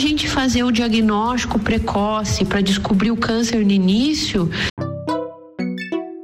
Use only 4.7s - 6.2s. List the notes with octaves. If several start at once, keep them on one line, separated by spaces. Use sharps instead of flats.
G2 C3 E3 D5
D#4 B4 C5 E5
F#3 B3 C#7
A6 C#7 E7
E4 F#4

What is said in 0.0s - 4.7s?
gente fazer o diagnóstico precoce, para descobrir o câncer no início,